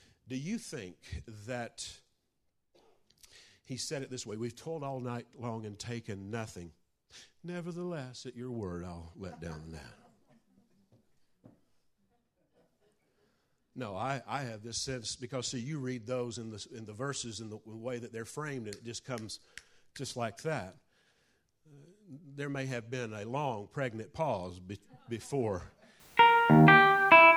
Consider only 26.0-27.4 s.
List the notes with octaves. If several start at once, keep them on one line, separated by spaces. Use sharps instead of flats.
A#4
D#2
G4
E4